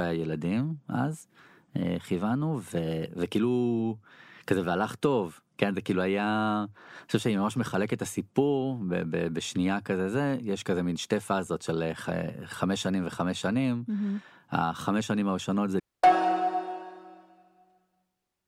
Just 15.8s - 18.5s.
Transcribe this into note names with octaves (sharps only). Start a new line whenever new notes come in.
F#3 E4 F#5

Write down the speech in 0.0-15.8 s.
היה ילדים אז, אה, כיוונו וכאילו כזה והלך טוב, כן זה כאילו היה, אני חושב שאני ממש מחלק את הסיפור ב, ב, בשנייה כזה זה, יש כזה מין שתי פאזות של אה, ח, חמש שנים וחמש שנים, מהמם. החמש שנים הראשונות זה